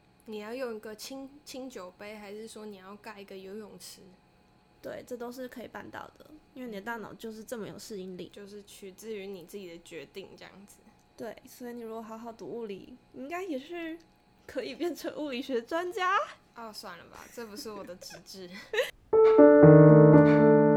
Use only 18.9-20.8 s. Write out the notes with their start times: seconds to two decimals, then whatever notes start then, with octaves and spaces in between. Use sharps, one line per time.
19.13 A4
19.38 D4
19.63 D#3
19.89 A3
20.13 D4
20.39 A3